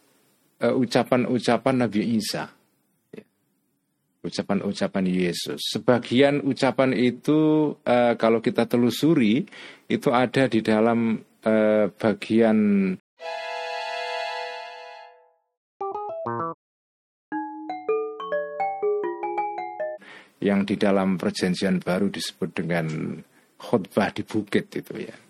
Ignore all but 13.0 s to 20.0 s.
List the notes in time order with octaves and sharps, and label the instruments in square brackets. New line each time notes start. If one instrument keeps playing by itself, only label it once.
[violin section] B4 E5 F5 G#5 A5
[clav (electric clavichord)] G4
G#4
E5
A#2
E3
[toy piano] D#4
F#5
A4
C#6
D5
G5
G#4
F4
G#5
G#5
F#5
D#5